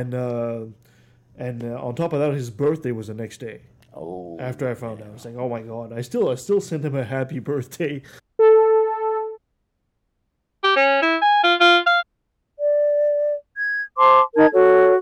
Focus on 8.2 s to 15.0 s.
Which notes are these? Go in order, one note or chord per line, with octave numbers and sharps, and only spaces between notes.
A4
G4
C#4
E4
G#5
F4
F4
F5
D5
G#6
C5 A5 C6 D6
D#4 A#4 A5 G#6
F#4 A4 C#5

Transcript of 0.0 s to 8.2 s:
and uh, and uh, on top of that, his birthday was the next day. oh, After I found out, I was like, "Oh my god!" I still I still sent him a happy birthday.